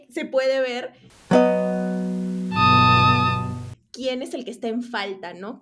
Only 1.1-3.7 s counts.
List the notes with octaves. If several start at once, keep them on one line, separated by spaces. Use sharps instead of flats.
F#3 B3 D#5
G1 B2 A5 D#6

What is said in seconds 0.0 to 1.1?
se puede ver